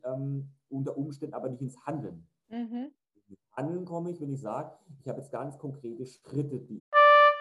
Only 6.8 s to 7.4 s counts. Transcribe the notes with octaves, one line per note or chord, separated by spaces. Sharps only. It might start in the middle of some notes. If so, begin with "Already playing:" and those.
D5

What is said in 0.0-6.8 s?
ähm, unter Umständen aber nicht ins Handeln. Mhm. Handeln komme ich, wenn ich sage, ich habe jetzt ganz konkrete Schritte, die